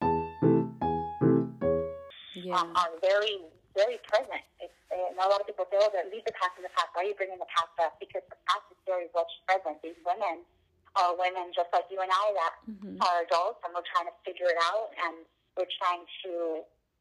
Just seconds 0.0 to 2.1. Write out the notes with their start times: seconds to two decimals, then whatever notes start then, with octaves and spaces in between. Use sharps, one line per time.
0.02 E2 A5
0.42 C3 E3 A3
0.81 E2 G#5
1.21 C3 E3 A3
1.61 E2 C#5